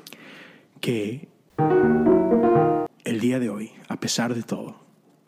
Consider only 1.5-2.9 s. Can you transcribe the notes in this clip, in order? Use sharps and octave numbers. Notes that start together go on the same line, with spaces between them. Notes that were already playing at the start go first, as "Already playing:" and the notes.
D#3
F#4
D#2
F#3 E4
A#3
F4
D#3